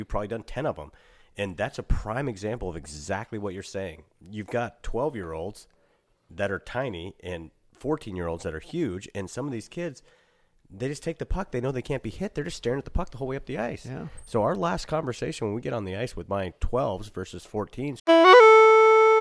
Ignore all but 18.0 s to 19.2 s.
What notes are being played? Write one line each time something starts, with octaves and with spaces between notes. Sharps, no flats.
E4
F#4
B4
A4